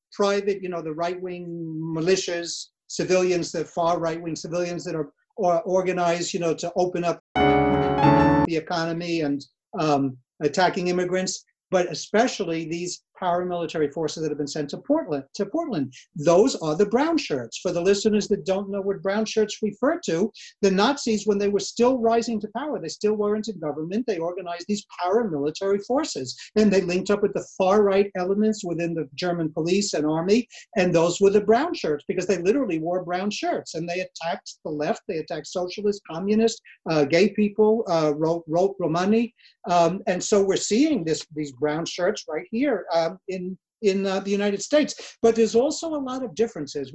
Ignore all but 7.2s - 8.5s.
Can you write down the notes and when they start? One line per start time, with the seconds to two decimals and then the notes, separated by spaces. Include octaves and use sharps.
7.35 D2 C#3 G#3 D4 F#5
7.69 D2 C#3 F#3
7.98 G#5
8.03 E2 D3 A3 C#4 A5
8.20 A5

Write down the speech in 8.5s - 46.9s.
the economy and um, attacking immigrants, but especially these paramilitary forces that have been sent to Portland. To Portland, those are the brown shirts. For the listeners that don't know what brown shirts refer to, the Nazis, when they were still rising to power, they still weren't in government. They organized these paramilitary forces, and they linked up with the far right elements within the German police and army, and those were the brown shirts because they literally wore brown shirts, and they attacked the left. They attacked socialists, communists, uh, gay people, uh, Romani, um, and so we're seeing this these brown shirts right here um, in in uh, the United States. But there's also a lot of differences.